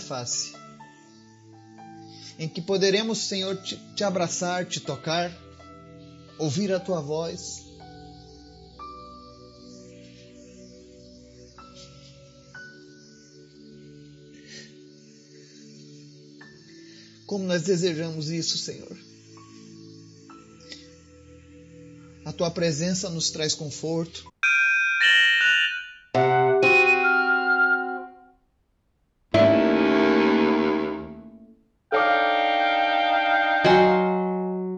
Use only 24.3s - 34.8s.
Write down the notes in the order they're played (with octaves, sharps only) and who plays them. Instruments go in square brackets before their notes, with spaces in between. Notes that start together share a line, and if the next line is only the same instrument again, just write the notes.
[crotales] F6 G6 D7 D#7
A6 A#6 E7 F#7 G7
F#6 F7
[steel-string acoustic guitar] C3 [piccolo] F#5
[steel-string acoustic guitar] C4 F#4 [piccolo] D#7
[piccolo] F6
[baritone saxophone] D#2 [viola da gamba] A3 A#3 C#4 [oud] E4
[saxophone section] D4 D#4 F5 [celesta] A4 C#5 D6 [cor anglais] G5
[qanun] F#3 C6 [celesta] D#5 G#5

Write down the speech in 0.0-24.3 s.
face. Em que poderemos, Senhor, te, te abraçar, te tocar ouvir a tua voz. Como nós desejamos isso, Senhor. A tua presença nos traz conforto,